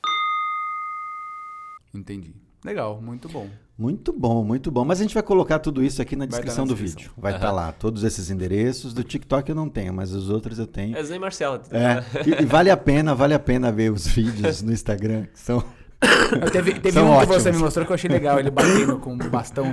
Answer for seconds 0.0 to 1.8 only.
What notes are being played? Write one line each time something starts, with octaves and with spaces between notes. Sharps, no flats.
D#6 C7